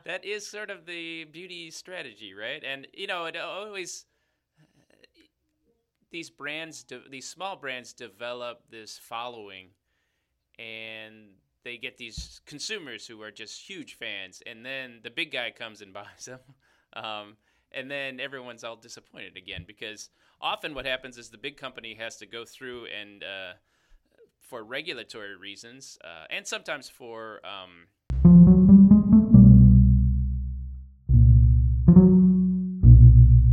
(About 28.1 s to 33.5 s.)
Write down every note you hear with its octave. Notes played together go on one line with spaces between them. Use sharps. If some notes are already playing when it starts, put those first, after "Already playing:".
Already playing: C2
F3
F#3
G3
G#3
A3
C2 B2 G3
C2 A#2
F3
F#3
B1 A#2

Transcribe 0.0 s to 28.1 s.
That is sort of the beauty strategy, right? And you know, it always these brands de- these small brands develop this following and they get these consumers who are just huge fans and then the big guy comes and buys them. Um, and then everyone's all disappointed again because often what happens is the big company has to go through and uh, for regulatory reasons uh, and sometimes for um,